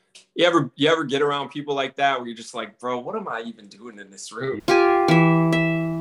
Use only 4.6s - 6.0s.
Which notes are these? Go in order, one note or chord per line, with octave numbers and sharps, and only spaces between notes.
F4 G4 G#5
E3 E5
E5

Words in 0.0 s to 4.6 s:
you ever you ever get around people like that where you're just like, bro, what am I even doing in this room?